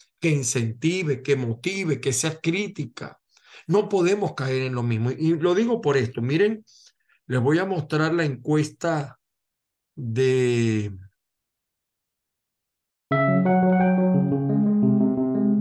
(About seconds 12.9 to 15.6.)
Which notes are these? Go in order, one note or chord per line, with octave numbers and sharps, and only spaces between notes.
C#3 E5
F#3
F#3 F#5
F#3
F#5
F#3 G5
F#3
C#3
C#3
G#3
G#3
C3
C3
C3
G#3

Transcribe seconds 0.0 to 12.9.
que incentive, que motive, que sea crítica. No podemos caer en lo mismo. Y lo digo por esto. Miren, les voy a mostrar la encuesta de